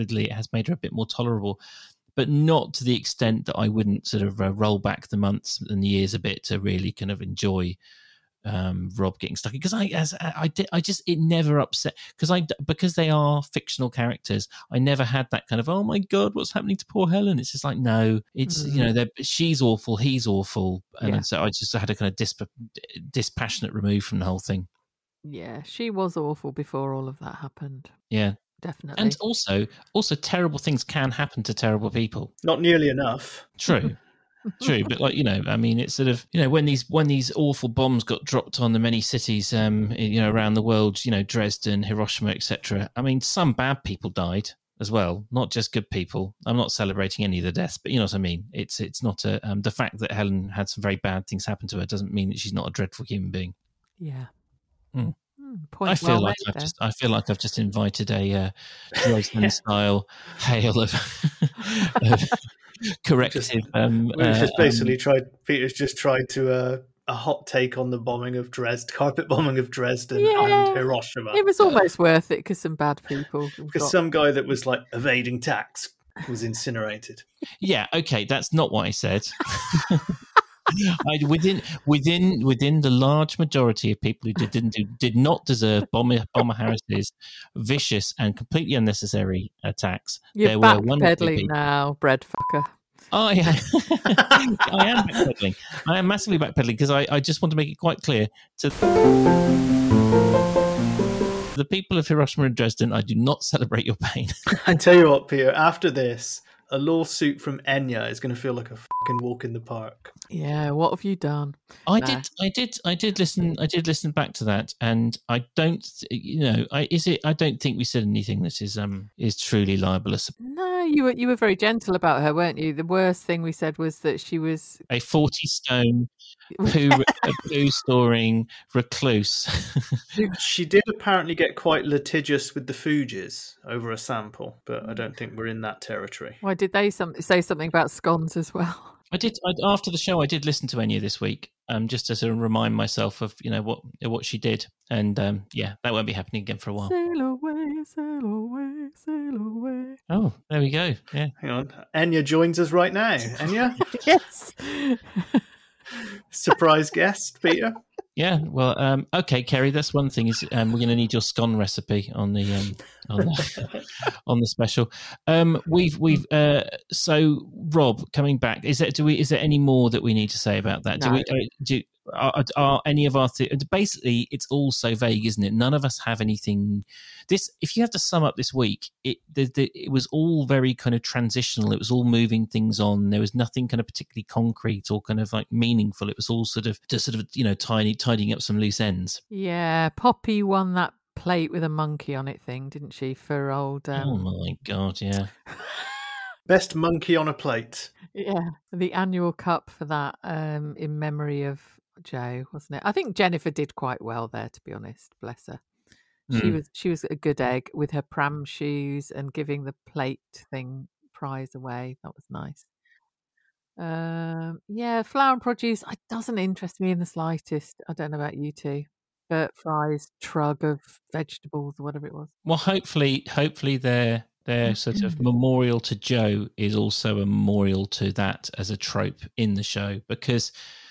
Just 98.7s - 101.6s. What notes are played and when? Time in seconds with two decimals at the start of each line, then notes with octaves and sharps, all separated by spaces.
98.82 G3 F4
98.96 A4
99.03 C3 G4
99.26 F3
99.47 C3
99.69 C3
99.90 A2
100.12 F3 A#4
100.34 F3 C5
100.56 F3 C5
100.78 A#2
100.99 G3
101.21 G3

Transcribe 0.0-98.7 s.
with Lee. It has made her a bit more tolerable, but not to the extent that I wouldn't sort of uh, roll back the months and the years a bit to really kind of enjoy um, Rob getting stuck because I, as I did, I just it never upset because I because they are fictional characters. I never had that kind of oh my god, what's happening to poor Helen? It's just like no, it's you know they're, she's awful, he's awful, and Yeah. so I just had a kind of dis, dispassionate remove from the whole thing. Yeah, she was awful before all of that happened. Yeah, Definitely. and also also terrible things can happen to terrible people. Not nearly enough. True. True, but like you know, I mean, it's sort of you know when these when these awful bombs got dropped on the many cities, um, you know, around the world, you know, Dresden, Hiroshima, etc. I mean, some bad people died, as well, not just good people. I'm not celebrating any of the deaths, but you know what I mean. It's it's not a um, the fact that Helen had some very bad things happen to her doesn't mean that she's not a dreadful human being. Yeah. Mm. Mm, point I feel well like I've there. just I feel like I've just invited a uh, Dresden style hail of, of corrective. um, We've uh, just um, basically tried. Peter's just tried to uh, a hot take on the bombing of Dresden, carpet bombing of Dresden Yeah. and Hiroshima. It was almost worth it because some bad people. because got- some guy that was like evading tax was incinerated. Yeah, okay, that's not what I said. I, within within within the large majority of people who did, didn't do, did not deserve Bomber, Bomber Harris's vicious and completely unnecessary attacks. You're there were one or two backpedaling people- now, bread fucker. Oh yeah, I am backpedaling. I am massively backpedaling because I, I just want to make it quite clear to